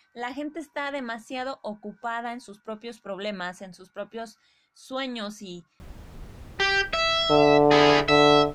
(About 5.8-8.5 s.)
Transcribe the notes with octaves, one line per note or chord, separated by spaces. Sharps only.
G4
E5
D3
E4 G#4
D3 E5